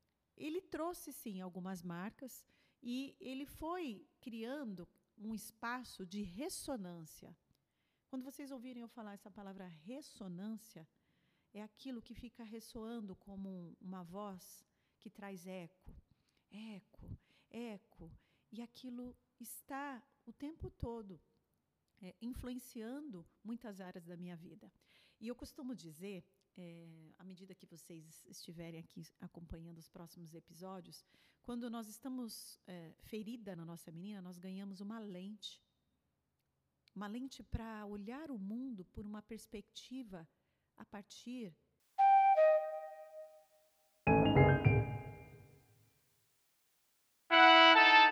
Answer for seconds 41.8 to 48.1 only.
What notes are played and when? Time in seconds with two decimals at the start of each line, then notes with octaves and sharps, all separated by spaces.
41.99 G5
42.36 D#5
44.07 A1 D#2 A3 G#5 D#7
44.22 G#2 G#5 F7
44.35 F#1 C2 B3 G#4 G#5 C7
44.49 G6
44.65 D1 D7
47.31 E4 F#5
47.74 D#4 A4 A5